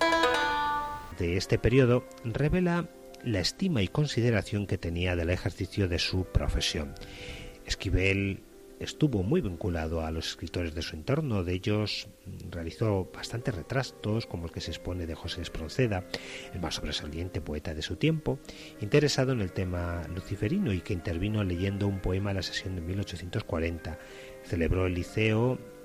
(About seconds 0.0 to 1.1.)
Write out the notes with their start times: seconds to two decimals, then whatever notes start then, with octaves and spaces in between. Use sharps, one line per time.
0.01 E4
0.12 E4
0.23 B3
0.34 D4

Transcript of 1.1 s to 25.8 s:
de este periodo, revela la estima y consideración que tenía del ejercicio de su profesión. Esquivel estuvo muy vinculado a los escritores de su entorno. De ellos realizó bastantes retratos, como el que se expone de José Espronceda, el más sobresaliente poeta de su tiempo, interesado en el tema luciferino y que intervino leyendo un poema a la sesión de 1840. Celebró el liceo